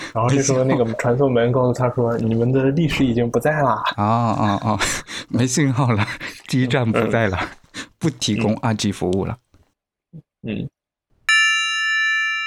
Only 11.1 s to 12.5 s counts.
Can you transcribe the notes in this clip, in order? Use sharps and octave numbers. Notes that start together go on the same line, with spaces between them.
E6 A6 D7 F7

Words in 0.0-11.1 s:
然后这时候那个传送门告诉他说：“你们的历史已经不在了。啊啊啊！没信号了，基站不在了，不提供二 G 服务了。” 嗯，